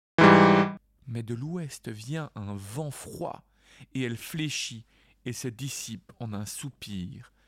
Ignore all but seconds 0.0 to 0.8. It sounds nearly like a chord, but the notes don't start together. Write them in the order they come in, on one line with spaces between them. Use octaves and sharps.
E3 G#2 G3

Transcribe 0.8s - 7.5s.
mais de l'ouest vient un vent froid, et elle fléchit et se dissipe en un soupir,